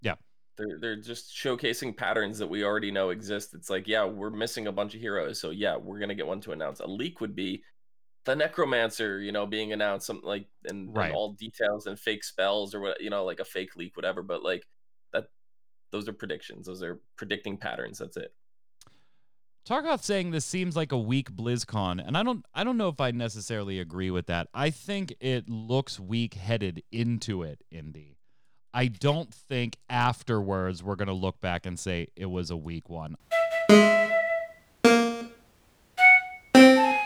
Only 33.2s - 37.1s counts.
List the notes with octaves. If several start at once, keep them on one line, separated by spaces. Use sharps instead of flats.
E5
E5
G#3 E5
A#3
F#5
C4 G5
A5
G#5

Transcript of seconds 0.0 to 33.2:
Yeah. They're they're just showcasing patterns that we already know exist. It's like, yeah, we're missing a bunch of heroes, so yeah, we're gonna get one to announce. A leak would be the necromancer, you know, being announced, something like and, and Right. all details and fake spells or what, you know, like a fake leak, whatever. But like that, those are predictions. Those are predicting patterns. That's it. Tarkoth saying this seems like a weak BlizzCon, and I don't I don't know if I necessarily agree with that. I think it looks weak headed into it, Indy. I don't think afterwards we're gonna look back and say it was a weak one.